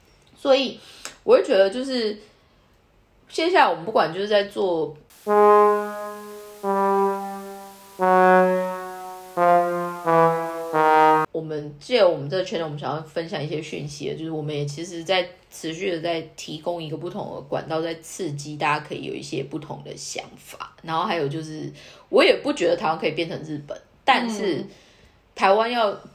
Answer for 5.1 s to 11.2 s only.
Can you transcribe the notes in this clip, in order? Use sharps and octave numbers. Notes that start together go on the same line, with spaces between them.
G#3
G3
F#3
F3
E3
D#3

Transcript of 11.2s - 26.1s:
我们借我们这个圈子，我们想要分享一些讯息的，就是我们也其实，在持续的在提供一个不同的管道，在刺激大家可以有一些不同的想法。然后还有就是，我也不觉得台湾可以变成日本，但是台湾要